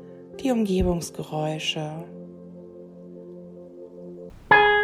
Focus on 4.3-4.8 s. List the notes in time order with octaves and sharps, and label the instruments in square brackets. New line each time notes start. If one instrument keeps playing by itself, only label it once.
[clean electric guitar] G#4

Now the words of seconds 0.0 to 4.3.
die Umgebungsgeräusche.